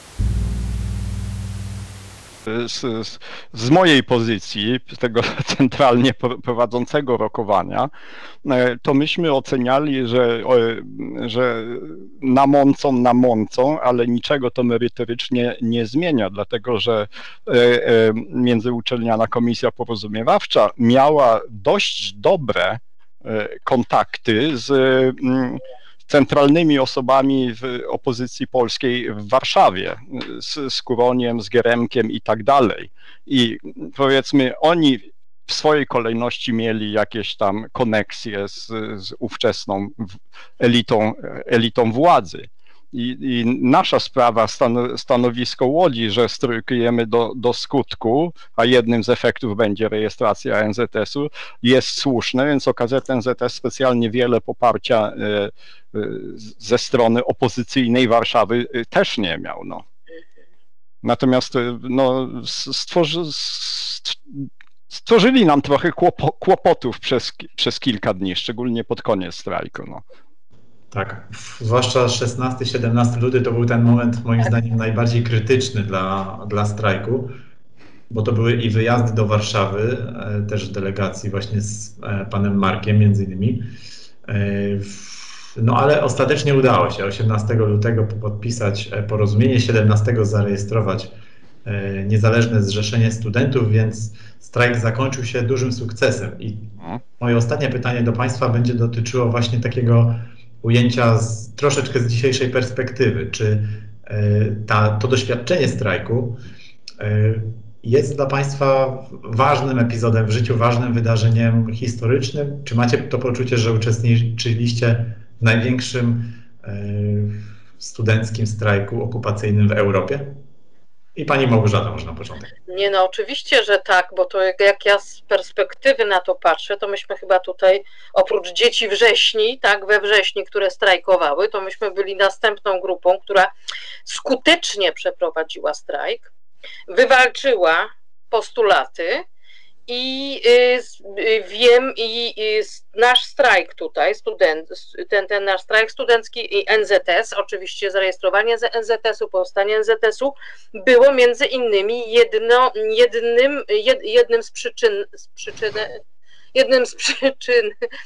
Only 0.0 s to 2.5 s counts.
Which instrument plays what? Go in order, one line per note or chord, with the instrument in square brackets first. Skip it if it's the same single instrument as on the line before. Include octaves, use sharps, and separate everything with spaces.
[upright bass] A#1 G2